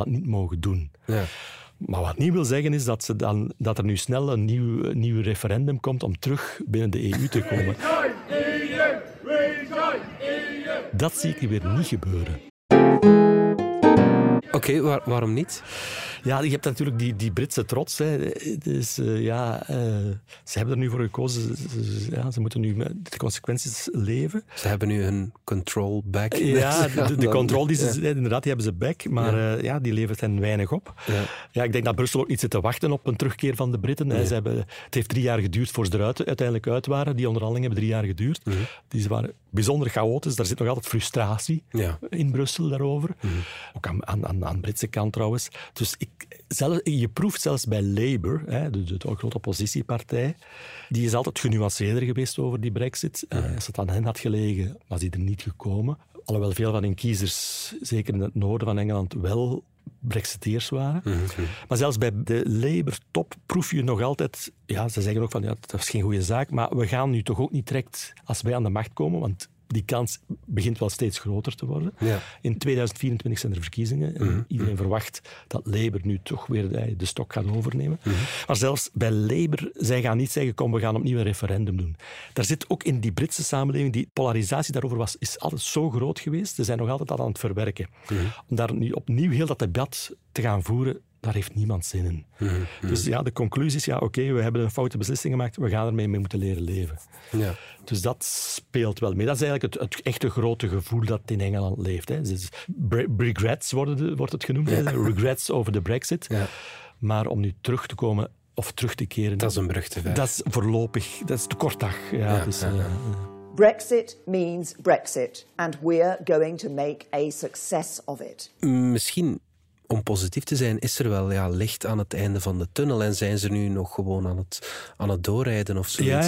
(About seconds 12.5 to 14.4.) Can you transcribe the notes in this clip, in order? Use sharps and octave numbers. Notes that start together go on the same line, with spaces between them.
C#3 F3 A3 C4 F4 G4
E3 G#3
F4
A#3 C4 D#4 G4 A4
B2 D3 F3 G3 A#3 C#4